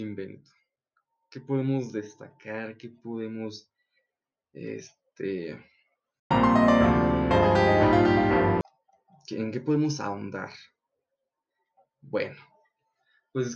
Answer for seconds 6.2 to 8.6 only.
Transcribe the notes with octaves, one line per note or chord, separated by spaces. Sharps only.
A#1 A#2 G3 C4 A#5
C6
D#5
D5
D2 C3 F3
G2 F3 G#3 C5
G#4
G4
D#4
A#1 G#2 G3 D#4
F4
G4
F4
G#1 G2 F3 G4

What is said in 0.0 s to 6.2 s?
en Veneto? ¿Qué podemos destacar? ¿Qué podemos, este,